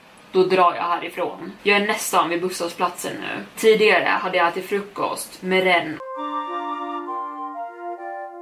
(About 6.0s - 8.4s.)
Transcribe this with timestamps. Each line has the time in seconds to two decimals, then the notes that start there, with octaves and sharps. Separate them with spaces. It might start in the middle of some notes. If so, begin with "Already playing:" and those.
Already playing: C5
6.15 D4 A#5 D6
6.46 F4
6.77 D4
7.06 A#4 G5 C6
7.37 A#4
7.52 F5 A#5
7.67 F4
7.97 F4 D5 G5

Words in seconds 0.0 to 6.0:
då drar jag härifrån. Jag är nästan vid busshållplatsen nu. Tidigare hade jag ätit frukost med Ren